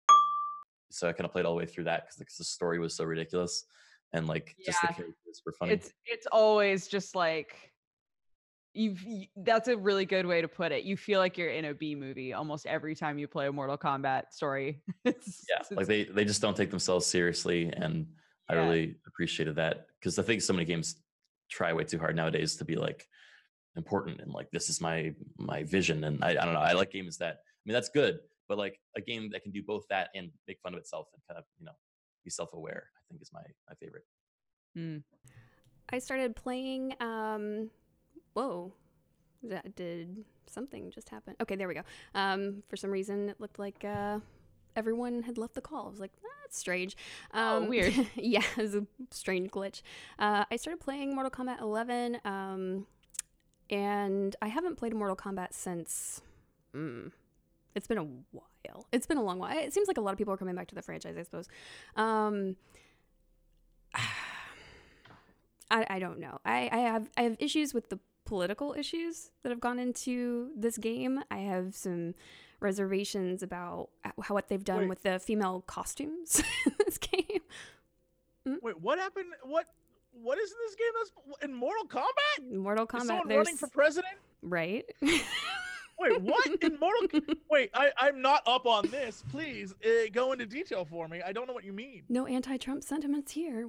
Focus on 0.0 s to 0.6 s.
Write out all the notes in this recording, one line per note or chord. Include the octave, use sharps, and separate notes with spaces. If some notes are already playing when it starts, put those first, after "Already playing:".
D6